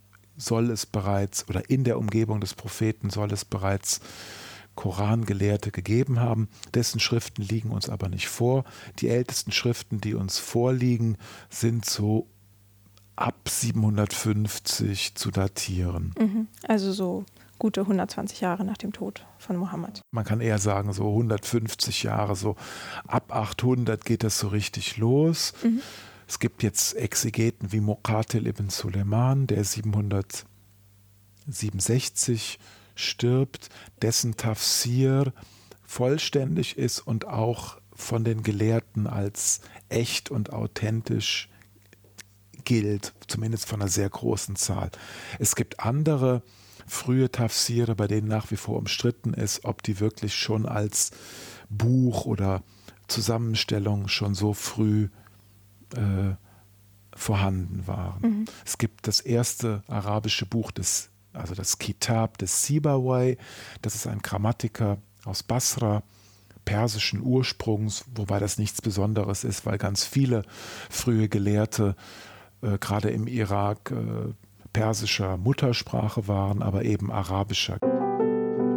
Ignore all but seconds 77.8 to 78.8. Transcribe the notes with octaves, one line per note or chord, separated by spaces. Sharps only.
B2 G3 B3 C4
G4
B2 G3 B3 A4
B2 G3 B3